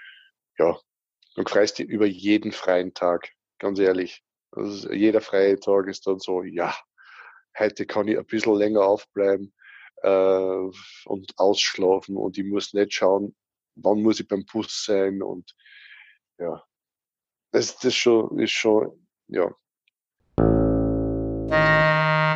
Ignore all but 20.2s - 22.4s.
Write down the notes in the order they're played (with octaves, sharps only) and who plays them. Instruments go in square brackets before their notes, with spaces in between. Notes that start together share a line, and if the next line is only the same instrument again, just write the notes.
[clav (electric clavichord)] A1
[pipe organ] D#3 [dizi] D#5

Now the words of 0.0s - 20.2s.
Ja, dann freust du über jeden freien Tag, ganz ehrlich. Also jeder freie Tag ist dann so, ja, heute kann ich ein bisschen länger aufbleiben äh, und ausschlafen und ich muss nicht schauen, wann muss ich beim Bus sein und ja, das, das schon, ist schon, ja,